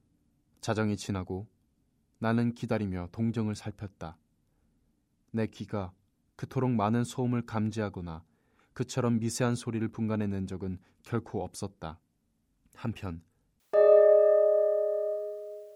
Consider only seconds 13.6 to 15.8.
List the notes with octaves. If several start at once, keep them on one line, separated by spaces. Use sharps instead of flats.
G#4 D5 D#5